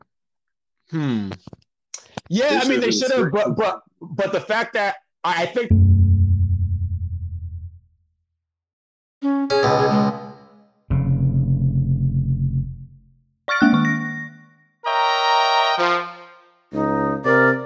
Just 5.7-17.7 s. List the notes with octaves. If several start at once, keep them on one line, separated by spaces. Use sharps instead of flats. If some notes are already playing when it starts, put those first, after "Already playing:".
E1 F#2 A3
C#4
C#4 G#4
C#2 B2
G#4
G#3
F1 C#3
D5 C#6 F6 A6 D7
G#3 A#3 F#6
D#3 C#6
A#6
A#4 C#5 D#5 E5 G5 A#5
F3
C#2 D#4
C3 A#4 D5